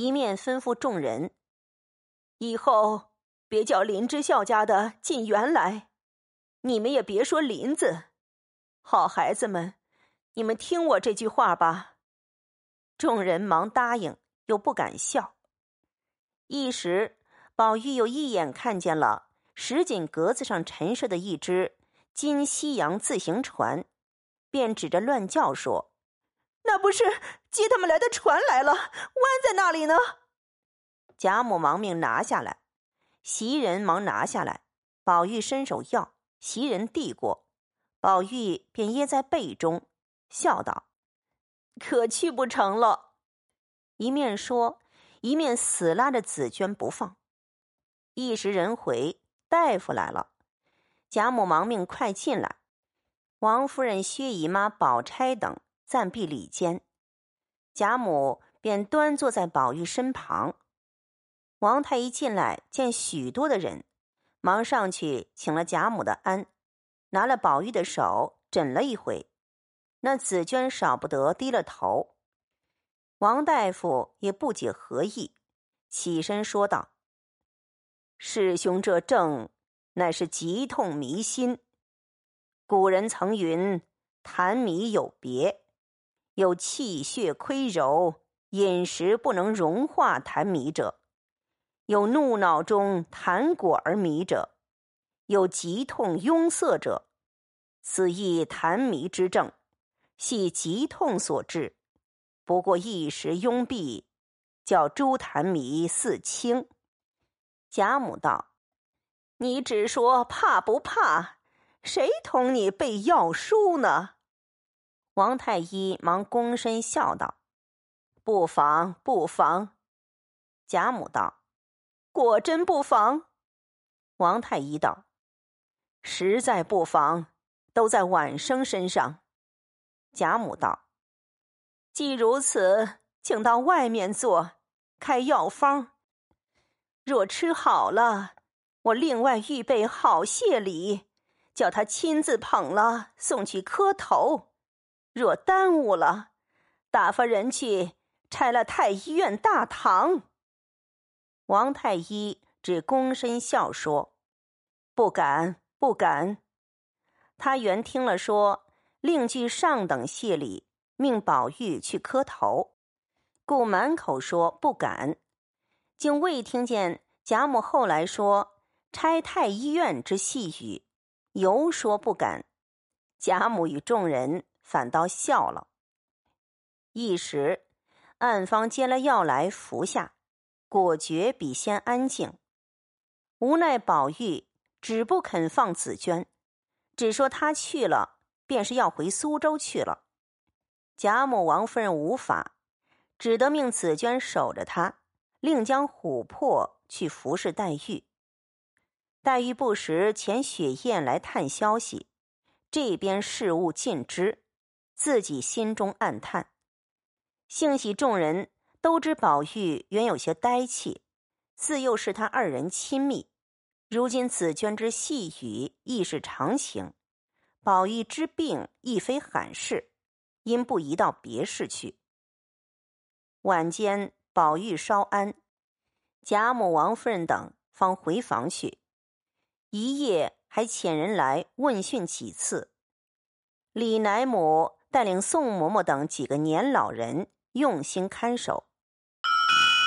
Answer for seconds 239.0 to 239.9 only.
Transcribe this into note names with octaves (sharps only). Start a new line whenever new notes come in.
E6 F6
E6 F#6 D#7 F#7
F#7